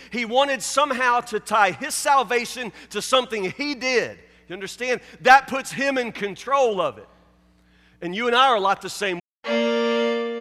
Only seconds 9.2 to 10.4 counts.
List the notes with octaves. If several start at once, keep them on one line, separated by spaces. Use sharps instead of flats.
A#3 D5